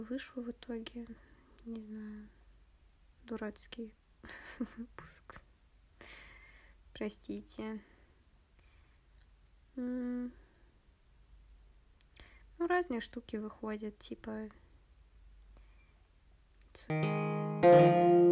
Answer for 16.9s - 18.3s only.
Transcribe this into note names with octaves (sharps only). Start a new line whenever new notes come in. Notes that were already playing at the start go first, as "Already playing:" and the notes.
Already playing: D#3
G#3
F3
D#3
F3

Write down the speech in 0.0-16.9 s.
вышло в итоге. Не знаю. Дурацкий выпуск. Простите. Ну, разные штуки выходят, типа It's